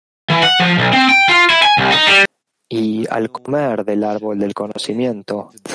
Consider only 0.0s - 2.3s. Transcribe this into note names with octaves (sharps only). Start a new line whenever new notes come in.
E3
F#5
F3
B1
C4
G5
F4
E4
G#5
C2
D#4
G3